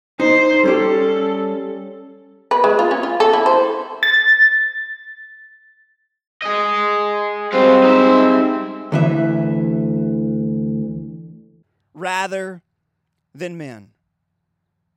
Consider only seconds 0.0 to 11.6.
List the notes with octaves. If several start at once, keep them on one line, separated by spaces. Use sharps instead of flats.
D#4 C5
G3 C#4 G4 A4
B4
G#3
F4
C#4
F4
A4
E4
C5
A6
G#4 D#5
G3 G#3 C4 F#4 F5
D#4 E5
D2 E3 E5